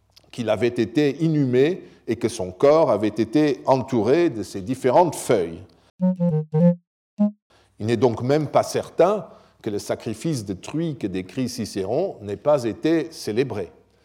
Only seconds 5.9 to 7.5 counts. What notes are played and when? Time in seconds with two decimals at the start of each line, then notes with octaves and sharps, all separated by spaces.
6.01 F#3
6.20 F3
6.30 D#3
6.54 D#3
6.60 F3
7.19 G#3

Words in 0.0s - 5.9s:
qu'il avait été inhumé et que son corps avait été entouré de ces différentes feuilles.